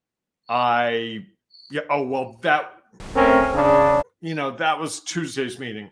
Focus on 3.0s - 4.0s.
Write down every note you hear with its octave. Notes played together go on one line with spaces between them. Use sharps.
A3 C4 C#4 A#4
C#3 D4